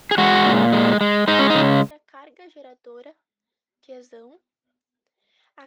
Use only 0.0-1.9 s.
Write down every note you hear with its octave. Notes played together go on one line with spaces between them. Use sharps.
G#4
G#3 F#4
A#2
G#3
G#3
G#3 D#4
C#4
D#4
C#3